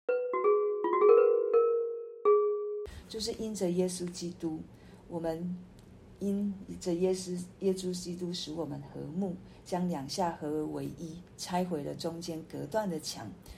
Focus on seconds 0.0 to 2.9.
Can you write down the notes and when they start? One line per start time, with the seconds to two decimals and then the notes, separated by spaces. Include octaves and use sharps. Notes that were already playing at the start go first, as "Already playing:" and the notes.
0.09 B4
0.33 F#4
0.44 G#4
0.84 F4
0.93 F#4
1.01 G#4
1.09 A#4
1.17 B4
1.54 A#4
2.25 G#4